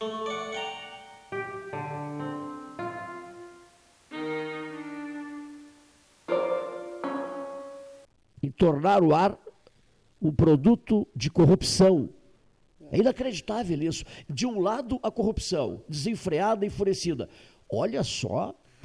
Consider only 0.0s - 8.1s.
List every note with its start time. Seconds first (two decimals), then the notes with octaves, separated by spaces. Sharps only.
0.01 A3
0.26 D5 F#5
0.52 F#5 G5 A#5
1.32 G4
1.73 D3
2.19 C4
2.79 F4
4.11 D#3 D#4
4.71 D4
6.28 F4 A#4 C5 D5
7.04 C#4